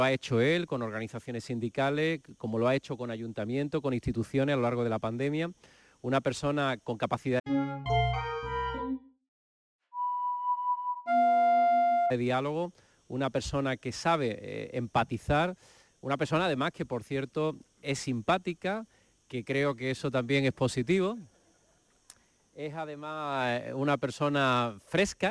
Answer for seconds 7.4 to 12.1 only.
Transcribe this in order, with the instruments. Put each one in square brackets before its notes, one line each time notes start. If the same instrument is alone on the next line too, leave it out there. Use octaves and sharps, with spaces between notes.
[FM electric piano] C#3 [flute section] C#4 [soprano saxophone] G#4
[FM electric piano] B1 A4 [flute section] F5 [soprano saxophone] C6
[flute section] A#4 [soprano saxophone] G5 [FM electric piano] C#6 D#6
[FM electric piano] C2 [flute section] A#4 B5
[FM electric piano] C4
[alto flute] B5
[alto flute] B3 [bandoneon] F5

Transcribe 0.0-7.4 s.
lo ha hecho él con organizaciones sindicales, como lo ha hecho con ayuntamientos, con instituciones a lo largo de la pandemia, una persona con capacidad